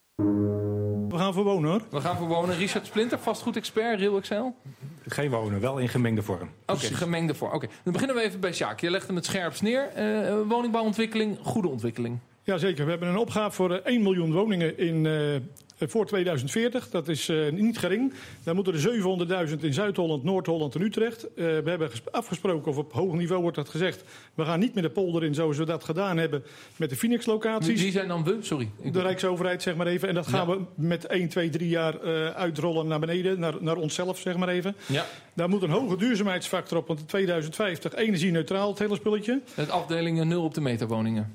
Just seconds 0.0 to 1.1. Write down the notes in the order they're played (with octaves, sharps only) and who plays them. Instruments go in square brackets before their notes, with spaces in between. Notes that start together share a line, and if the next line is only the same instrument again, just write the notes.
[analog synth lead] G#2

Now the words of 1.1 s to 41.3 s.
We gaan voor wonen hoor. We gaan voor wonen. Richard Splinter, vastgoed-expert, Real Excel. Geen wonen, wel in gemengde vorm. Oké, okay, gemengde vorm. Oké, dan beginnen we even bij Jacques. Je legt hem het scherpst neer. Uh, woningbouwontwikkeling, goede ontwikkeling. Jazeker, we hebben een opgave voor 1 miljoen woningen in, uh, eh, voor 2040. Dat is uh, niet gering. Dan moeten er 700.000 in Zuid-Holland, Noord-Holland en Utrecht. Uh, we hebben afgesproken, of op hoog niveau wordt dat gezegd... we gaan niet met de polder in zoals we dat gedaan hebben met de Phoenix-locaties. Wie zijn dan we? Sorry. De Rijksoverheid, zeg maar even. En dat gaan ja. we met 1, 2, 3 jaar uh, uitrollen naar beneden, naar, naar onszelf, zeg maar even. Ja. Daar moet een hoge duurzaamheidsfactor op, want in 2050 energie-neutraal, het hele spulletje. Het afdelingen nul op de meterwoningen.